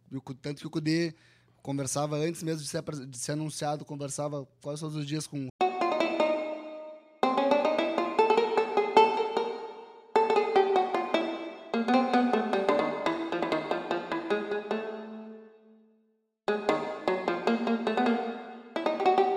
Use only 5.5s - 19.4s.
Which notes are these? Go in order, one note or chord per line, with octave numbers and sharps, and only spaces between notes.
F#4
F4
D#4
E4
D#4
C4
C#4
D4
D#4
E4
F4
A4
A4
A#4
A4
G#4
A4
A#4
A#4
A4
A4
G#4
G4
F#4
F4
E4
A#3
B3
C4
B3
A3
G3
D3
D#3
E3
F3
E3
D#3
F3
F3
E3
G#3
G#3
A3
G#3
D#3
F#3
F3
A#3
A#3
A3
B3
A#3
E4
D#4
G4
F#4
G4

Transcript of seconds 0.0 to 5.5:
tanto que o Cudê conversava antes mesmo de ser, de ser anunciado, conversava quase todos os dias com o